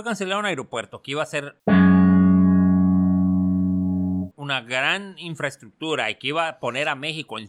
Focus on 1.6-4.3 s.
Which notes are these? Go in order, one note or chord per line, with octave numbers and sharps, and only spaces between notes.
F#2 G#3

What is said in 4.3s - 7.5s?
una gran infraestructura y que iba a poner a México